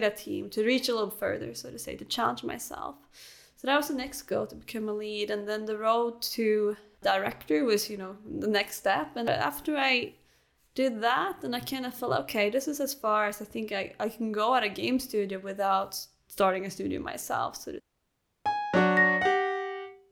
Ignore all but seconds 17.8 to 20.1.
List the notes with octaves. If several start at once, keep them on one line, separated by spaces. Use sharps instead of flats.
G#5
F#3 D4 F#4
A#6
G4 F#5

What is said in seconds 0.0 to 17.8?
a team, to reach a little further, so to say, to challenge myself. So that was the next goal to become a lead, and then the road to director was you know the next step. And after I did that and I kind of felt okay, this is as far as I think I, I can go at a game studio without starting a studio myself, so to